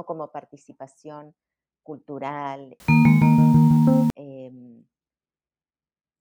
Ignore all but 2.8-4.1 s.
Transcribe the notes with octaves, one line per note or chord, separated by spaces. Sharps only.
D#3 A#3
D#3 G#3
D#3 A#3
D#3
D#3
D#3
C4